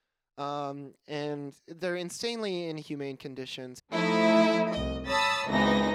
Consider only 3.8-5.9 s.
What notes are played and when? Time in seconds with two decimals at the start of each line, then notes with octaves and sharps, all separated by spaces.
3.92 F3 A3 D#4 E4
4.72 C2 D#5
5.07 C#5 A5 B5 D#6 E6 A6
5.49 G#1 C#2 E3 B3 D#4 A#6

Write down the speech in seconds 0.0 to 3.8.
Um, and they're insanely inhumane conditions.